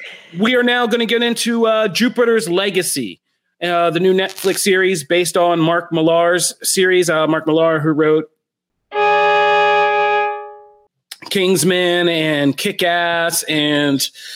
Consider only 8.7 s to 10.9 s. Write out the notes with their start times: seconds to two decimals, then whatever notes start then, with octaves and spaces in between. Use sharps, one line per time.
8.93 G#4 D5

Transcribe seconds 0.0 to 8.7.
we are now going to get into uh, Jupiter's Legacy, uh, the new Netflix series based on Mark Millar's series. Uh, Mark Millar, who wrote